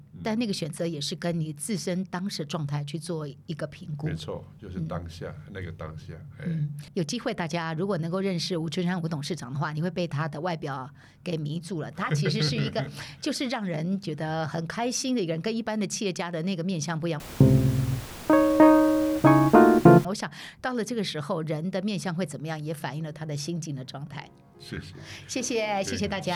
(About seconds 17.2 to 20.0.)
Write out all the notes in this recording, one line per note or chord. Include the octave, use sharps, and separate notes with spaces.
C#2 A2 C3
D#4 C#5
D#4 C#5
C#3 D#4 E4 G#5 C#6
A3 A#3 D#4 F4 F#4
C#3 E3 F3 A3 F4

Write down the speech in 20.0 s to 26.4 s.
我想到了这个时候，人的面相会怎么样，也反映了他的心境的状态。谢谢，谢谢，谢谢大家。